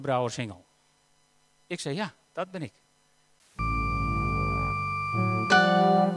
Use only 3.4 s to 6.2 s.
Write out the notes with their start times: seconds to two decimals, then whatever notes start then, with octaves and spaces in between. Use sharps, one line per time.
3.59 A1 G2 D3 D6
5.14 A2 F#3
5.50 F3 G3 D5 F#5